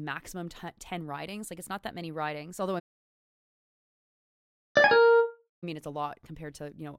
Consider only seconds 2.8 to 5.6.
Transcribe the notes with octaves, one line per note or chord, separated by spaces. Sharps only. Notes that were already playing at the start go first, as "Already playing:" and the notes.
D5
G#5
A#4